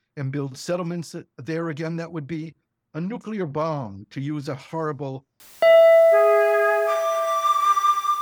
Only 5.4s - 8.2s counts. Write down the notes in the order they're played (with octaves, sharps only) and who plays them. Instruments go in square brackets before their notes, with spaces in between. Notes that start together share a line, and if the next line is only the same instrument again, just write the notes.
[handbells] E5
[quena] G#4
D6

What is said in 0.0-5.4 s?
and build settlements there again. That would be a nuclear bomb, to use a horrible